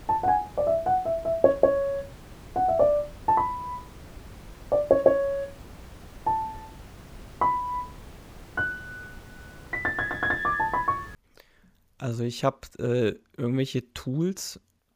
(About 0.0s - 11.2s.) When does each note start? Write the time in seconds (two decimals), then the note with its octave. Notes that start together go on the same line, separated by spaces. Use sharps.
0.09 A5
0.23 F#5
0.28 G#5
0.57 D5
0.67 E5
0.86 F#5
1.05 E5
1.25 E5
1.44 C#5
1.63 C#5
2.56 F#5
2.68 E5
2.79 D5
3.28 A5
3.37 B5
4.72 D5
4.91 C#5
5.06 C#5
6.26 A5
7.41 B5
8.57 F#6
9.73 B6
9.85 A6
9.99 G#6
10.11 A6
10.23 G#6
10.30 A6
10.45 D6
10.60 A5
10.73 B5
10.88 C#6